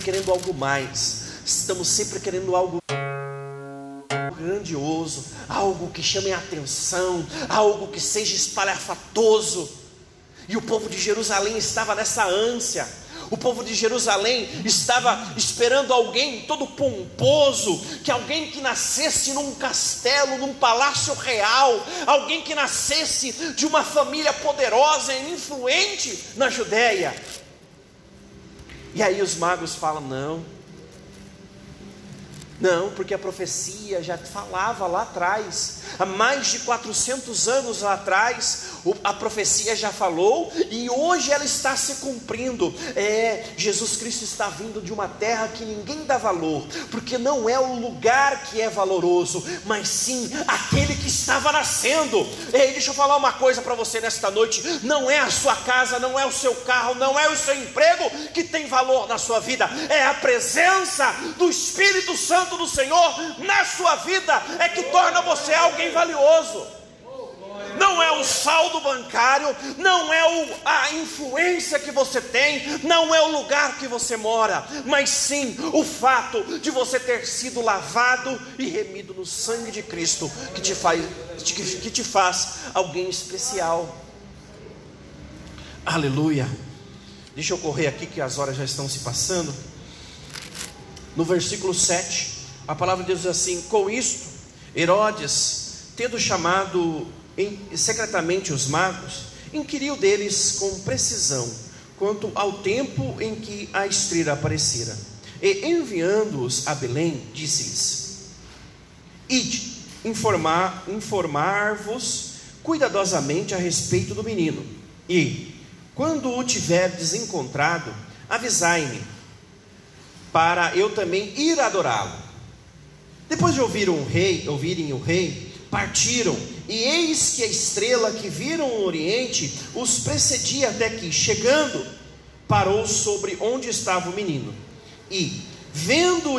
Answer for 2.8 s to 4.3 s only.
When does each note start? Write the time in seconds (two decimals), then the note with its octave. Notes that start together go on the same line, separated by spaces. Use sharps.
2.89 C#3
4.10 C#3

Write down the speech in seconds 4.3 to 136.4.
grandioso, algo que chame a atenção, algo que seja espalhafatoso. E o povo de Jerusalém estava nessa ânsia. O povo de Jerusalém estava esperando alguém todo pomposo, que alguém que nascesse num castelo, num palácio real, alguém que nascesse de uma família poderosa e influente na Judéia. E aí os magos falam: não, não, porque a profecia já falava lá atrás, há mais de 400 anos lá atrás, a profecia já falou e hoje ela está se cumprindo. É, Jesus Cristo está vindo de uma terra que ninguém dá valor, porque não é o lugar que é valoroso, mas sim aquele que estava nascendo. Ei, deixa eu falar uma coisa para você nesta noite: não é a sua casa, não é o seu carro, não é o seu emprego que tem valor na sua vida, é a presença do Espírito Santo do Senhor na sua vida é que torna você alguém valioso. Não é o saldo bancário, não é o, a influência que você tem, não é o lugar que você mora, mas sim o fato de você ter sido lavado e remido no sangue de Cristo, que te faz, que, te faz alguém especial. Aleluia. Deixa eu correr aqui que as horas já estão se passando. No versículo 7, a palavra de Deus diz assim: com isto, Herodes, tendo chamado em, secretamente os magos, inquiriu deles com precisão quanto ao tempo em que a estrela aparecera. E enviando-os a Belém, disse-lhes: Ide, informar, informar-vos cuidadosamente a respeito do menino, e, quando o tiverdes encontrado, avisai-me, para eu também ir adorá-lo. Depois de ouvir o rei, ouvirem o rei, partiram, e eis que a estrela que viram no oriente os precedia até que, chegando, parou sobre onde estava o menino. E, vendo